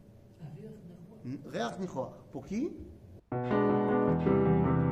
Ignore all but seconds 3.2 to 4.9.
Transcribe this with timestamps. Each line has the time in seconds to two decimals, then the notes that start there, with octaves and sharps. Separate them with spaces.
3.32 B2
3.51 G#3 B3 D4
3.69 B2
3.88 G#3 B3 D4
4.07 E2
4.26 C3 E3 G3
4.45 E2
4.64 C3 E3 G3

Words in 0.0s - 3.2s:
Réach Nichoar. Pour qui